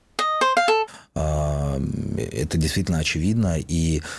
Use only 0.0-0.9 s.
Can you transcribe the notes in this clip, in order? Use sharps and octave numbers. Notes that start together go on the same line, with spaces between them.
D#5
C5
F5
A4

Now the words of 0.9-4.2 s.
Это действительно очевидно. И